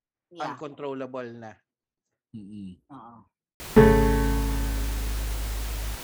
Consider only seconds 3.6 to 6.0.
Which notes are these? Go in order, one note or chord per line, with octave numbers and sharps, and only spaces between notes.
G#1 C#3 A3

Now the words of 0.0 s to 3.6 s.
Yeah. Uncontrollable na. Mm-mm. Oo.